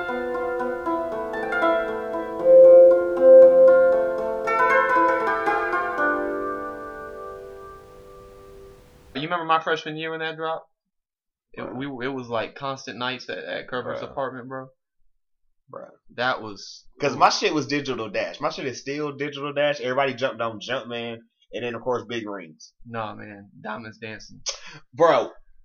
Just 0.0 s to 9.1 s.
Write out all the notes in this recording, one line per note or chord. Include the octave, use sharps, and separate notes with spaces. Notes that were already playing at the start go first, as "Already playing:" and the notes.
Already playing: F4 F5 A5
B3
F4
B3
E4
A3
A3 A5
G5
F5
E4 E5
A3
E4
F3
F3
F4
C4
F3
F4
A3
A3
A3 A4
B4
A3 C5
B4
E4
A4
A3
G4
F4 G4
F4
D4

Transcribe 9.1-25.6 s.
You remember my freshman year when that dropped? It, we it was like constant nights at, at Kerber's Bruh. apartment, bro. Bro, That was Because my shit was digital dash. My shit is still digital dash. Everybody jumped on Jumpman, and then of course Big Rings. nah, man. Diamonds dancing. Bro,